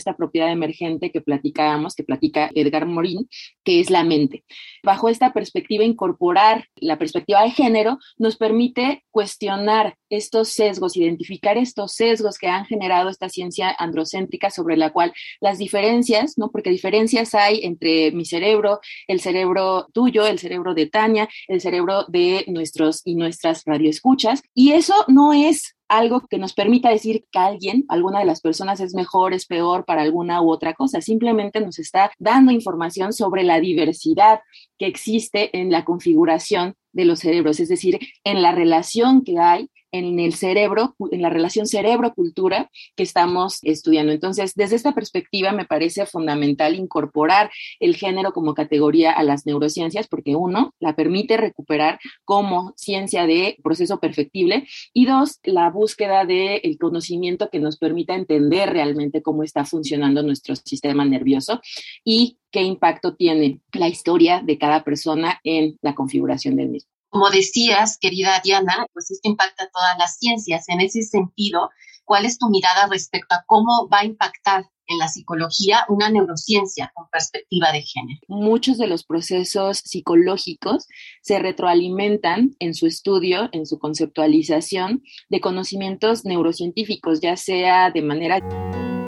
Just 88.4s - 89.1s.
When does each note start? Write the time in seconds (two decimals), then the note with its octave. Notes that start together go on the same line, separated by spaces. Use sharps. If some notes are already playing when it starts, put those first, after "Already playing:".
Already playing: F#2
88.51 F#3
88.73 B3